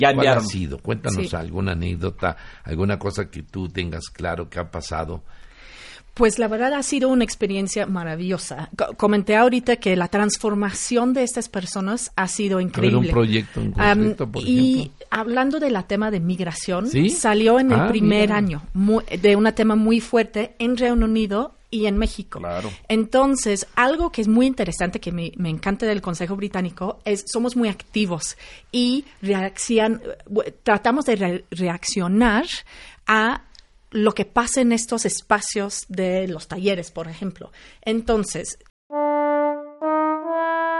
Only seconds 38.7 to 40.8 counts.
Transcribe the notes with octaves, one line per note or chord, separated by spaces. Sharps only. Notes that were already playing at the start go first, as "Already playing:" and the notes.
D4
D#4
E4